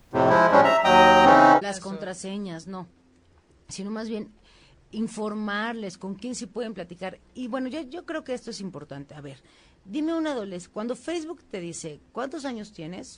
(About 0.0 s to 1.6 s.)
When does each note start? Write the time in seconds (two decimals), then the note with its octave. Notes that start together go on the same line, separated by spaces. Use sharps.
0.13 F2 A2 C3
0.29 F3 G#3 E4
0.52 A2 F3 G3 G#3 C#4 D4
0.64 E5 A#5
0.84 D#2 F#3 D#5 G5 A#5 D#6
1.25 C#3 E3 C4 C#4 D#4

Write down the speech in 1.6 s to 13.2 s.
Las contraseñas, no. Sino más bien informarles con quién sí pueden platicar. Y bueno, yo, yo creo que esto es importante. A ver, dime un adolescente, cuando Facebook te dice, ¿cuántos años tienes?